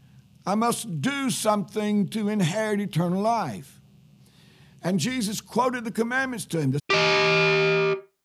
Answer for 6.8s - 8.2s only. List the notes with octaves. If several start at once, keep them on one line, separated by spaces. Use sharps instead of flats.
G4 D#5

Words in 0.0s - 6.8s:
I must do something to inherit eternal life. And Jesus quoted the commandments to him, the